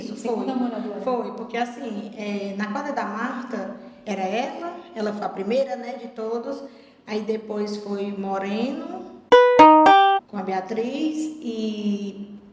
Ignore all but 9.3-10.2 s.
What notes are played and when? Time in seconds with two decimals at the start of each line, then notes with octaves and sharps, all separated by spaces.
9.32 B4
9.59 D#4
9.86 G4